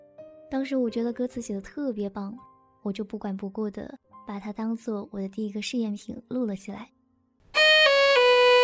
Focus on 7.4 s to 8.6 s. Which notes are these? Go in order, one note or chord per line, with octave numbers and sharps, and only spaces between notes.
D#5
C#5
B4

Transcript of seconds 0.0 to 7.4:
当时我觉得歌词写的特别棒，我就不管不顾的把它当做我的第一个试验品录了起来，